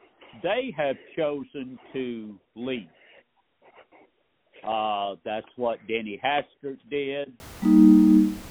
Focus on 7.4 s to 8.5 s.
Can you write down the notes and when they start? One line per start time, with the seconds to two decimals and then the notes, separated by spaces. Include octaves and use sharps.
7.62 G3 A#3 D#4